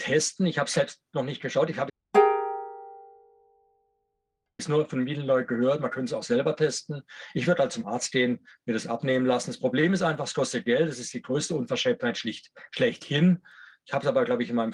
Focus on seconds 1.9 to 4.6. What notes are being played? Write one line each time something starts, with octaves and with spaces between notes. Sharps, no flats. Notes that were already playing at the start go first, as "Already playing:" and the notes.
G4 G#4 A#4 G5